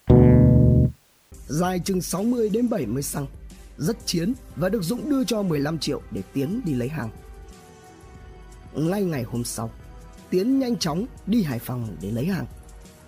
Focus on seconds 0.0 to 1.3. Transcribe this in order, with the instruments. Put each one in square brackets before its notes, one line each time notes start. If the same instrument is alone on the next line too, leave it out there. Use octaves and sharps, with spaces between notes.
[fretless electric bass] E1 D2 B2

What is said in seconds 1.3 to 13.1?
dài chừng 60 đến 70 xăng rất chiến và được Dũng đưa cho 15 triệu để Tiến đi lấy hàng ngay ngày hôm sau Tiến nhanh chóng đi Hải Phòng để lấy hàng.